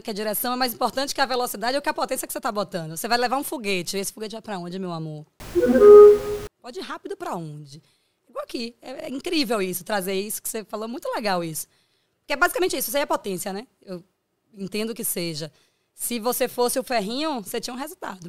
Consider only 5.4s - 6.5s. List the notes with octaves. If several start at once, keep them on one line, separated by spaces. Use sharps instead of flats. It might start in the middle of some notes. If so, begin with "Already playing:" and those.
F4
B4
B3
C5
G#4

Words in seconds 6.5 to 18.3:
Pode ir rápido para onde? Igual aqui. É, é incrível isso, trazer isso que você falou. Muito legal isso. Porque é basicamente isso. Isso aí é potência, né? Eu entendo que seja. Se você fosse o ferrinho, você tinha um resultado.